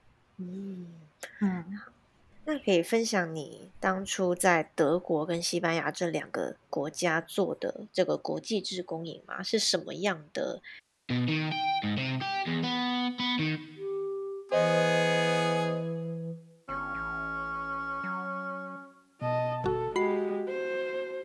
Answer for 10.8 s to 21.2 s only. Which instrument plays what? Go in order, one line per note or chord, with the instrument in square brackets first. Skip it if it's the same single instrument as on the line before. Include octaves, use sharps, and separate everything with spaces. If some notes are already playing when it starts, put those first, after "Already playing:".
[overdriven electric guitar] B2
D#3
G5
G#2
C3
G4
E2
B3
B3
D#3
[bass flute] G4
[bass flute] E3 [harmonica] B3 G#4 [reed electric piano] C5 D#5
[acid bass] G1 [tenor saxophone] C#4
[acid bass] A1
F#3
[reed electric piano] B2 [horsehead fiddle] D#5 A5
[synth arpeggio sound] G1 F#4 [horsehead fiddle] A4
[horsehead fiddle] G#3 G4 [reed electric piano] F#4 [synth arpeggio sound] B5 C7
[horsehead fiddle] C5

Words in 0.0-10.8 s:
嗯嗯。那可以分享你当初在德国跟西班牙这两个国家做的这个国际志工营吗？是什么样的